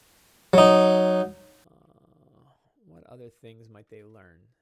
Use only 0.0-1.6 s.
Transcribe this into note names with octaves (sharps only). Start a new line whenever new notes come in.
F#3 D#4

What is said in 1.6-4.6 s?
what other things might they learn?